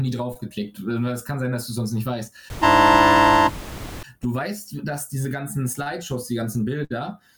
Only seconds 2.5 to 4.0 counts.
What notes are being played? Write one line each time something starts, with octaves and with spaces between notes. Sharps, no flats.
G#2 D4 E4 A5 A#5 C6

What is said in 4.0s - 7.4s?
Du weißt, dass diese ganzen Slideshows, die ganzen Bilder,